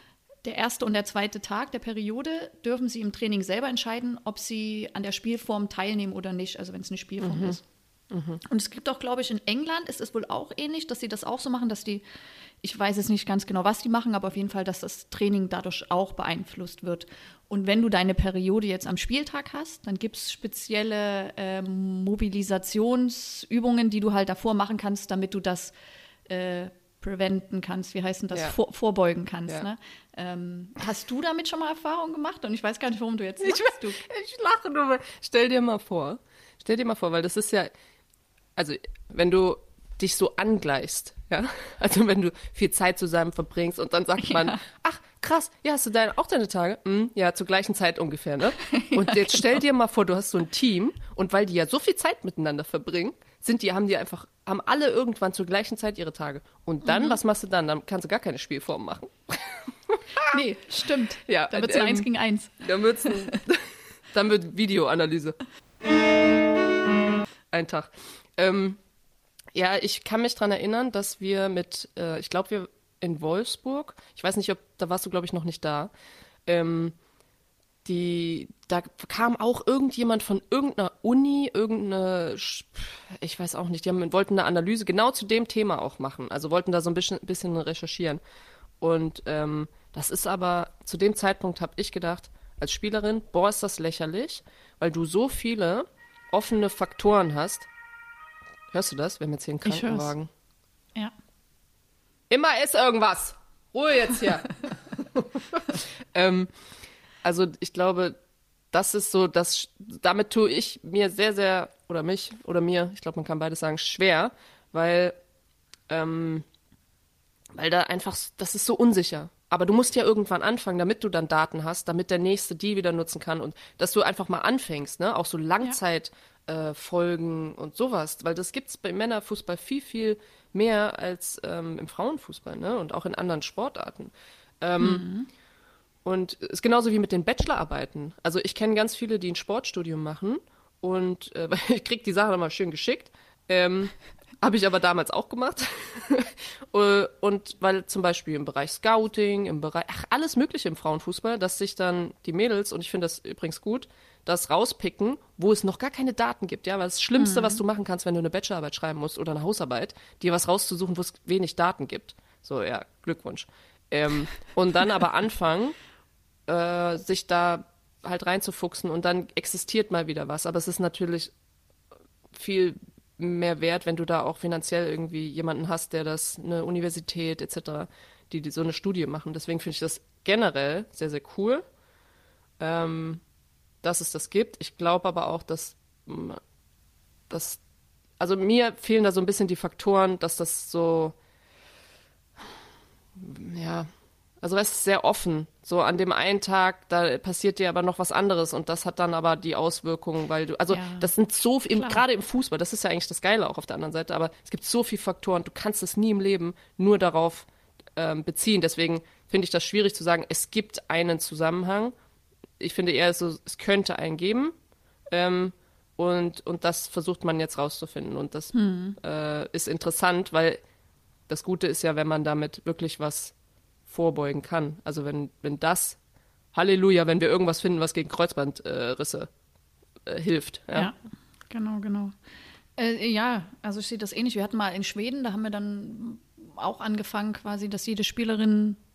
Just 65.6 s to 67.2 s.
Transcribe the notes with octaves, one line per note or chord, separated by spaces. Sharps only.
A3 D#4
F#4
G#3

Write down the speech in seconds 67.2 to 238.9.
ein Tag. Ähm, ja, ich kann mich dran erinnern, dass wir mit, äh, ich glaube, wir in Wolfsburg, ich weiß nicht, ob, da warst du, glaube ich, noch nicht da, ähm, die, da kam auch irgendjemand von irgendeiner Uni, irgendeine, ich weiß auch nicht, die haben, wollten eine Analyse genau zu dem Thema auch machen, also wollten da so ein bisschen, bisschen recherchieren. Und ähm, das ist aber, zu dem Zeitpunkt habe ich gedacht, als Spielerin, boah, ist das lächerlich, weil du so viele offene Faktoren hast. Hörst du das? Wir haben jetzt hier einen. Krankenwagen. Ja. Immer ist irgendwas. Ruhe jetzt hier. ähm, also ich glaube, das ist so, das, damit tue ich mir sehr, sehr, oder mich, oder mir, ich glaube, man kann beides sagen, schwer, weil, ähm, weil da einfach, das ist so unsicher. Aber du musst ja irgendwann anfangen, damit du dann Daten hast, damit der Nächste die wieder nutzen kann und dass du einfach mal anfängst, ne? Auch so Langzeitfolgen äh, Folgen und sowas, weil das gibt's beim Männerfußball viel, viel mehr als ähm, im Frauenfußball, ne? Und auch in anderen Sportarten. Ähm, Und es ist genauso wie mit den Bachelorarbeiten. Also ich kenne ganz viele, die ein Sportstudium machen und äh, ich krieg die Sache immer schön geschickt. Ähm, Habe ich aber damals auch gemacht. Äh, und weil zum Beispiel im Bereich Scouting, im Bereich, ach, alles Mögliche im Frauenfußball, dass sich dann die Mädels, und ich finde das übrigens gut, das rauspicken, wo es noch gar keine Daten gibt, ja, weil das Schlimmste, was du machen kannst, wenn du eine Bachelorarbeit schreiben musst oder eine Hausarbeit, dir was rauszusuchen, wo es wenig Daten gibt. So, ja, Glückwunsch. Ähm, und dann aber anfangen, äh, sich da halt reinzufuchsen und dann existiert mal wieder was. Aber es ist natürlich viel mehr wert, wenn du da auch finanziell irgendwie jemanden hast, der das, eine Universität etc., die, die so eine Studie machen. Deswegen finde ich das generell sehr, sehr cool, ähm, dass es das gibt. Ich glaube aber auch, dass mm, das, also mir fehlen da so ein bisschen die Faktoren, dass das so, ja, Also es ist sehr offen. So an dem einen Tag, da passiert dir aber noch was anderes und das hat dann aber die Auswirkungen, weil du, also Ja, das sind so, klar. gerade im Fußball, das ist ja eigentlich das Geile auch auf der anderen Seite, aber es gibt so viele Faktoren, du kannst es nie im Leben nur darauf ähm, beziehen. Deswegen finde ich das schwierig zu sagen, es gibt einen Zusammenhang. Ich finde eher so, es könnte einen geben. Ähm, und, und das versucht man jetzt rauszufinden. Und das äh, ist interessant, weil das Gute ist ja, wenn man damit wirklich was vorbeugen kann. Also wenn, wenn das, Halleluja, wenn wir irgendwas finden, was gegen Kreuzbandrisse äh, hilft. Ja. Ja, genau, genau. Äh, ja, also ich sehe das ähnlich. Wir hatten mal in Schweden, da haben wir dann auch angefangen, quasi, dass jede Spielerin